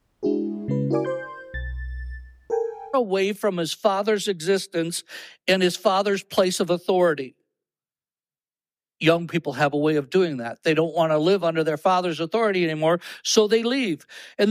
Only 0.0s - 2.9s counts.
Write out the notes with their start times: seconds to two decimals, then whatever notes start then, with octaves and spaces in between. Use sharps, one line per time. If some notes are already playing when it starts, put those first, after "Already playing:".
0.23 G#3 D4 E4 F#4 G#4
0.68 C#3 G#3 C#4 B4
0.91 E4 F#4 A#4 D5 G#5 D6
1.05 C5 C6 G6
1.54 B1 A6
2.50 A4 A#4 G5 G#5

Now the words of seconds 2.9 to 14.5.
away from his father's existence and his father's place of authority young people have a way of doing that. They don't want to live under their father's authority anymore, so they leave. And